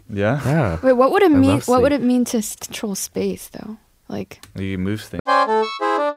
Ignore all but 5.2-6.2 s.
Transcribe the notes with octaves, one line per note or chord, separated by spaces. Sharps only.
C#4 C5 D5 G5 G#5 C6
A3 A4
C#6 E6
E4 G#4 C5 E5
D4 D5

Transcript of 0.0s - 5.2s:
Yeah. Yeah. Wait, what would it I mean? What would it mean to s- control space, though? Like, You move things.